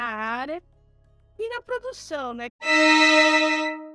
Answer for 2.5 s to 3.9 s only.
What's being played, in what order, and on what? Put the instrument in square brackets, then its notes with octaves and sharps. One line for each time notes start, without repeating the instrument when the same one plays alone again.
[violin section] D#4 D#5 E6 B6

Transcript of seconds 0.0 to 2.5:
área e na produção, né?